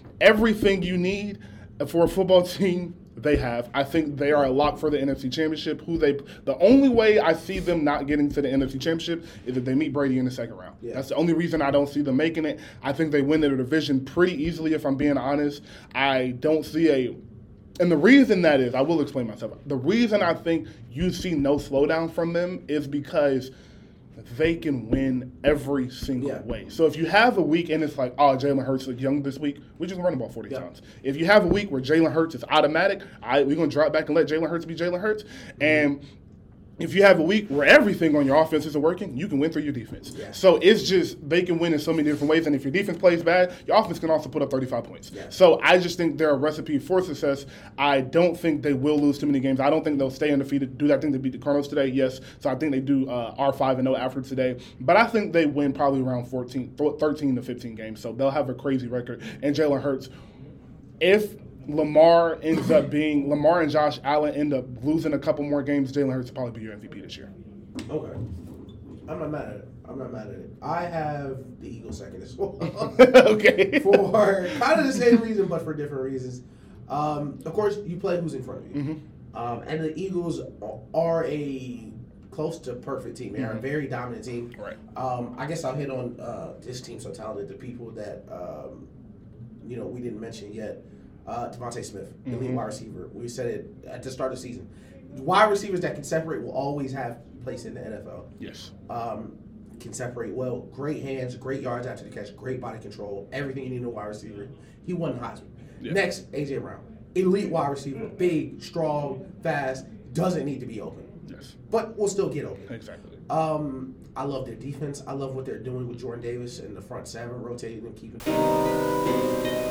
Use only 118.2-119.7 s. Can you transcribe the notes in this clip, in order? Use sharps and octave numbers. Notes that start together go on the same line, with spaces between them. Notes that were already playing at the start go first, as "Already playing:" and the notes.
C3 D#3 G3 B3 D#4
B4
B2 G3 C4 C5
D#5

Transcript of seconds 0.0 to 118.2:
everything you need for a football team. They have. I think they are a lock for the NFC Championship. Who they? The only way I see them not getting to the NFC Championship is if they meet Brady in the second round. Yeah. That's the only reason I don't see them making it. I think they win their division pretty easily. If I'm being honest, I don't see a and the reason that is, I will explain myself. The reason I think you see no slowdown from them is because they can win every single Yeah. way. So if you have a week and it's like, oh, Jalen Hurts is young this week, we just run the ball 40 Yeah. times. If you have a week where Jalen Hurts is automatic, I we're gonna drop back and let Jalen Hurts be Jalen Hurts. And if you have a week where everything on your offense isn't working, you can win through your defense. Yeah. So it's just they can win in so many different ways. And if your defense plays bad, your offense can also put up 35 points. Yeah. So I just think they're a recipe for success. I don't think they will lose too many games. I don't think they'll stay undefeated. Do that thing to beat the Cardinals today? Yes. So I think they do uh, R five and 0 after today. But I think they win probably around 14, 13 to 15 games. So they'll have a crazy record. And Jalen Hurts, if Lamar ends up being Lamar and Josh Allen end up losing a couple more games, Jalen Hurts will probably be your MVP this year. Okay. I'm not mad at it. I'm not mad at it. I have the Eagles second as well. okay. for kind of the same reason, but for different reasons. Um, of course, you play who's in front of you. Mm-hmm. Um, and the Eagles are a close to perfect team. They're a very dominant team. Mm-hmm. Right. Um, I guess I'll hit on uh, this team so talented. The people that um, you know we didn't mention yet. Uh, DeVonta Smith, the Mm-hmm. wide receiver. We said it at the start of the season. Wide receivers that can separate will always have place in the NFL Yes. um, can separate well. Great hands, great yards after the catch, great body control, everything you need in a wide receiver. He won Heisman. Yeah. Next, AJ Brown, elite wide receiver, big, strong, fast, doesn't need to be open, Yes. but will still get open. Exactly. Um, I love their defense. I love what they're doing with Jordan Davis and the front seven, rotating and keeping